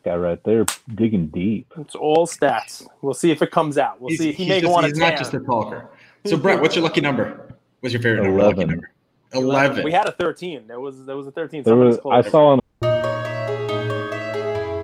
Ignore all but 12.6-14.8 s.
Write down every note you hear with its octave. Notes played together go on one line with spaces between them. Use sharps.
A#2 D#4
C#5
E5
G#4
A2 D#4
A#2
A2 C#5
E5
G#4
F#2 E4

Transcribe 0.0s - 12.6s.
guy right there digging deep. It's all stats. We'll see if it comes out. We'll he's, see if he may go on He's not just a talker. So Brett, what's your lucky number? What's your favorite number? 11. number? 11. We had a 13. There was there was a 13. There was, I saw an